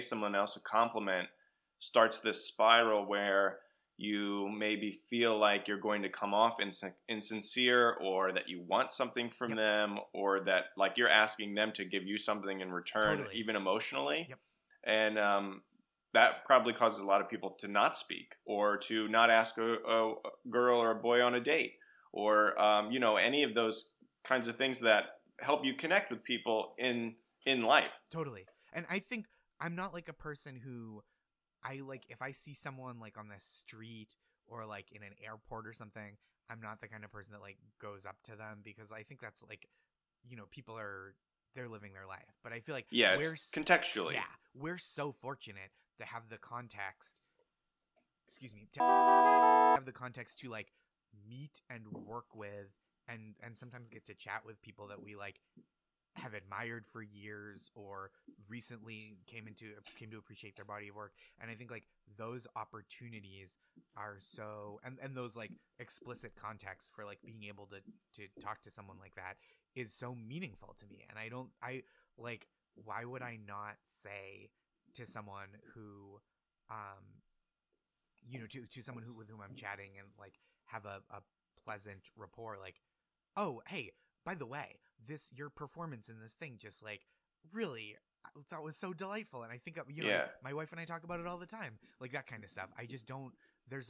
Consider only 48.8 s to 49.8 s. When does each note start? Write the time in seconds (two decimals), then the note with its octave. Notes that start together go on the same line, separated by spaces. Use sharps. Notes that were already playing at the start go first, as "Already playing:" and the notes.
Already playing: B3 E4
48.88 G4
49.07 G4
49.25 G#4
49.42 A4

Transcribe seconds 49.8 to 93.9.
have the context to like meet and work with and and sometimes get to chat with people that we like have admired for years or recently came into came to appreciate their body of work. And i think like those opportunities are so and and those like explicit contexts for like being able to to talk to someone like that is so meaningful to me. And i don't i like why would i not say to someone who um you know to to someone who with whom I'm chatting and like have a, a pleasant rapport like oh hey by the way this your performance in this thing just like really I thought was so delightful and I think uh, you know yeah. my wife and I talk about it all the time like that kind of stuff I just don't there's